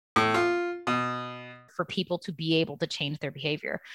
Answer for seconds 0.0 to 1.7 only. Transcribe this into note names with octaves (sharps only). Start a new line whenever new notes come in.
A2
F4
B2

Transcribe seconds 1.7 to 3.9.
for people to be able to change their behavior.